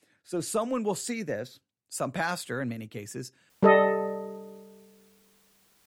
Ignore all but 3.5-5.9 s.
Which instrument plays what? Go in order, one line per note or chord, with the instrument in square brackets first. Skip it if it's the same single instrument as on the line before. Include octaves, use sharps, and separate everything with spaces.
[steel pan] G3 A4 D#5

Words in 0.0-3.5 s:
So someone will see this, some pastor in many cases,